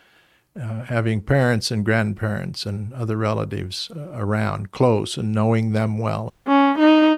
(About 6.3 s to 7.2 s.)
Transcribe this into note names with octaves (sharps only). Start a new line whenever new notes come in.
C#4
D#4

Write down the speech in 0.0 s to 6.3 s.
Uh, having parents and grandparents and other relatives uh, around close and knowing them well